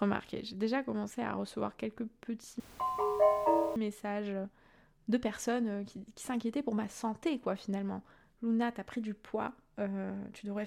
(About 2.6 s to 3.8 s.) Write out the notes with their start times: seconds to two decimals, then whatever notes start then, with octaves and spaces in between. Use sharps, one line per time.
2.80 F#5 C6
2.98 G#4 F#5 A5 B5 C6
3.20 D#5 E5 F#5 G5 C6
3.46 E4 A4 D5 F5 A#5 B5